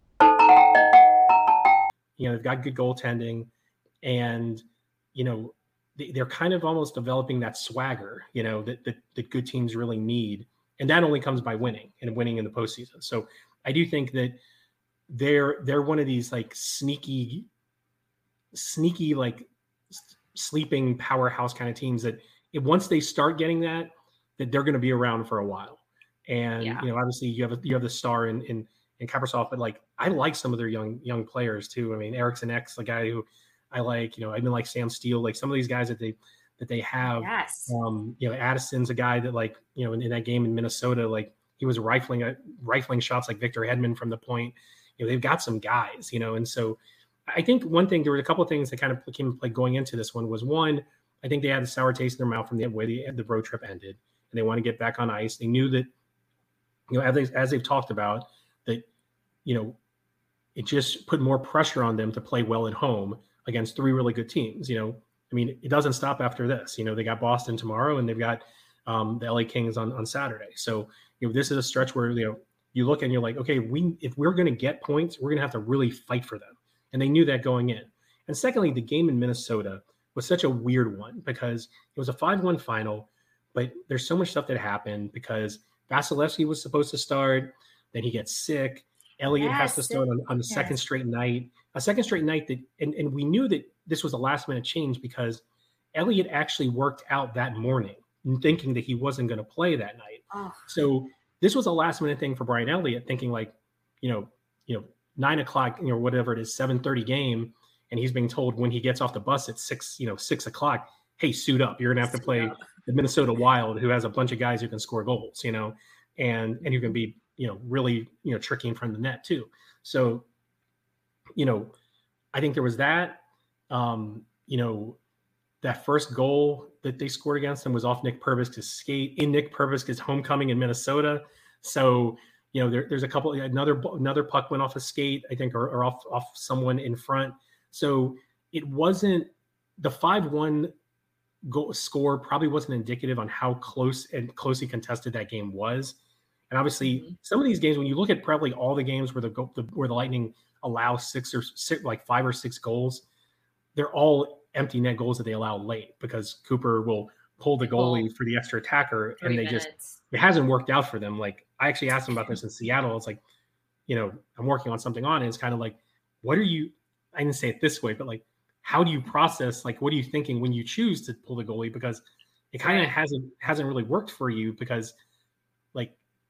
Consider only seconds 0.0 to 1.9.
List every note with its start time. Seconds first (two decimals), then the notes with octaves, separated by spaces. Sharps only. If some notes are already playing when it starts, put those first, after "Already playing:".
0.20 D#4 A4 C5 A5
0.39 A#5
0.49 F#5
0.56 G5
0.75 D#5
0.93 F#5
1.29 A#5
1.48 A5
1.65 G5